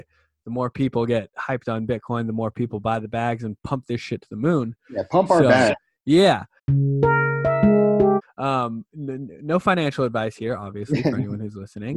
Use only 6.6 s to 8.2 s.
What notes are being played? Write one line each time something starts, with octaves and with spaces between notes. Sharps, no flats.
C#3
A#4
E5
G#3
G4